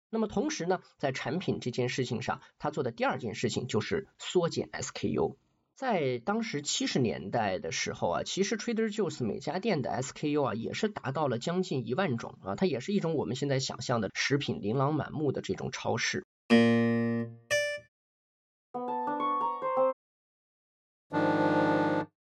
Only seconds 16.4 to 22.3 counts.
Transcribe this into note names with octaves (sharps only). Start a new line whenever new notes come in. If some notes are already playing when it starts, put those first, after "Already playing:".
A#2
D5
B3
A5
D4
C#6
A#5
C5
C4
G#2 D#3 F3 D4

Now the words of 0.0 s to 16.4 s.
那么同时呢，在产品这件事情上，他做的第二件事情就是缩减 SKU。在当时七十年代的时候啊，其实 Trader Joe's 每家店的 SKU 啊也是达到了将近一万种啊，它也是一种我们现在想象的食品琳琅满目的这种超市。